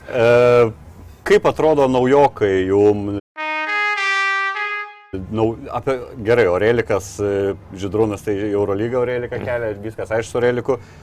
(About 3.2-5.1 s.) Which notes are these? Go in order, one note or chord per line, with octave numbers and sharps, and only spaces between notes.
D#4
G#4
G4
G#4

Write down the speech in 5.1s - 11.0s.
nau, apie, gerai, Orelikas, e, Židrūnas, tai Eurolyga Orelika kelia, viskas aišku su Oreliku,